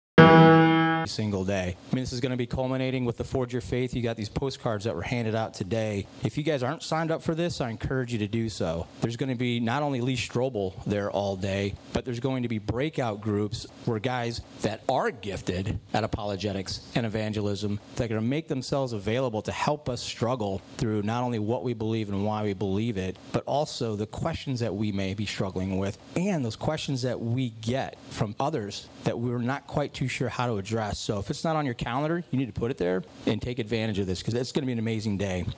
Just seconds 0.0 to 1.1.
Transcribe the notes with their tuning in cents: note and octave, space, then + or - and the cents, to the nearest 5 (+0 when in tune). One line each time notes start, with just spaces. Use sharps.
E3 -30